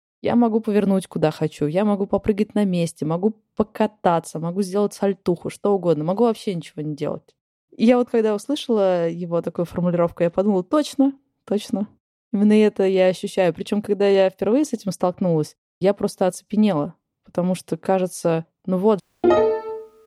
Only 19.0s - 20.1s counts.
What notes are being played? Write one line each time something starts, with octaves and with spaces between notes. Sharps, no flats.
F4
D#5
A4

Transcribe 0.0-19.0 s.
Я могу повернуть куда хочу, я могу попрыгать на месте, могу покататься, могу сделать сальтуху, что угодно, могу вообще ничего не делать. И я вот когда услышала его такую формулировку, я подумала, точно, точно. Именно это я ощущаю. Причем, когда я впервые с этим столкнулась, я просто оцепенела, потому что кажется, ну вот